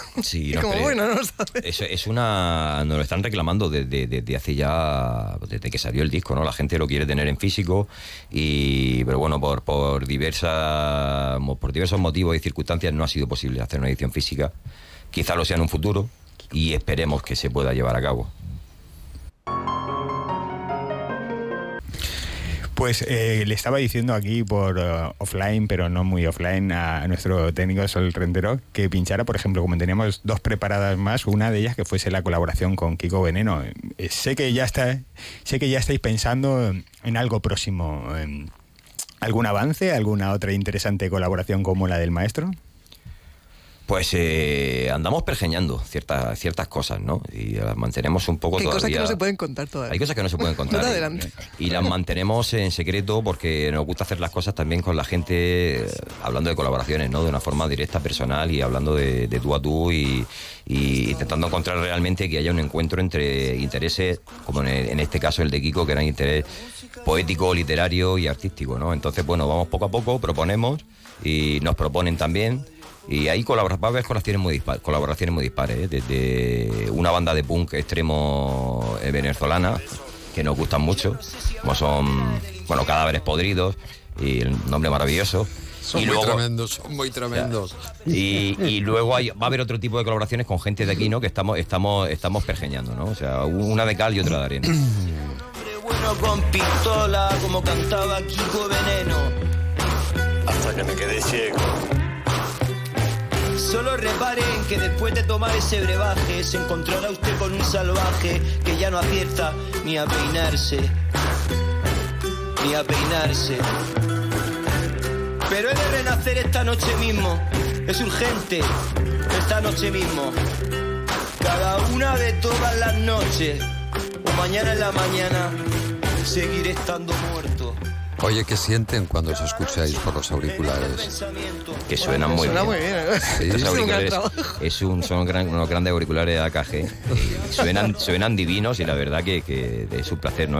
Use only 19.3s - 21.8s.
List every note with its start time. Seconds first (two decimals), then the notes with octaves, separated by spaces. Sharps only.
19.47 F1 C#6
19.67 C6
19.88 C#3 C#6
20.09 C6
20.28 F#3 A#5
20.50 F#5
20.69 C#3 F5
20.90 D#5
21.09 A#3 C5
21.30 A#4
21.50 F3 C5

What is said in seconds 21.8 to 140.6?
Pues eh, le estaba diciendo aquí por eh, offline, pero no muy offline, a nuestro técnico Sol Rentero que pinchara, por ejemplo, como teníamos dos preparadas más, una de ellas que fuese la colaboración con Kiko Veneno. Eh, sé que ya está, sé que ya estáis pensando en algo próximo. ¿Algún avance? ¿Alguna otra interesante colaboración como la del maestro? Pues eh, andamos pergeñando ciertas ciertas cosas, ¿no? Y las mantenemos un poco Hay todavía. cosas que no se pueden contar todavía. Hay cosas que no se pueden contar. No te y- las mantenemos en secreto porque nos gusta hacer las cosas también con la gente, eh, hablando de colaboraciones, ¿no? De una forma directa, personal y hablando de, de tú a tú y, y intentando encontrar realmente que haya un encuentro entre intereses, como en, el- en este caso el de Kiko, que era interés poético, literario y artístico, ¿no? Entonces, bueno, vamos poco a poco, proponemos y nos proponen también. Y ahí colabora- va a haber colaboraciones muy, colaboraciones muy dispares, ¿eh? desde una banda de punk extremo eh, venezolana, que nos gustan mucho, como son, bueno, Cadáveres Podridos, y el nombre maravilloso. Son y muy luego, tremendos, son muy tremendos. y, y luego hay- va a haber otro tipo de colaboraciones con gente de aquí, ¿no? Que estamos, estamos, estamos pergeñando, ¿no? O sea, una de cal y otra de arena. Bueno con pistola, como cantaba Kiko Veneno. Hasta que me quedé ciego. Solo reparen que después de tomar ese brebaje se encontrará usted con un salvaje que ya no acierta ni a peinarse. Ni a peinarse. Pero he de renacer esta noche mismo. Es urgente. Esta noche mismo. Cada una de todas las noches. O mañana en la mañana. Seguiré estando muerto. Oye, ¿qué sienten cuando os escucháis por los auriculares? Que suenan muy Suena bien. muy bien, ¿eh? Sí, Es un gran auriculares- trabajo. es un, son gran- unos grandes auriculares AKG. y suenan, suenan divinos y la verdad que, que es un placer ¿no?